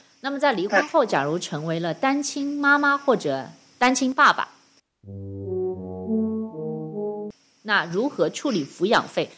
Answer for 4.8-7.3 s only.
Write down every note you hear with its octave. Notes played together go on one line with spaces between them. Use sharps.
G2
F#3
F#2
A3
D#3
G#3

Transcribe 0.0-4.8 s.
那么在离婚后，假如成为了单亲妈妈或者单亲爸爸。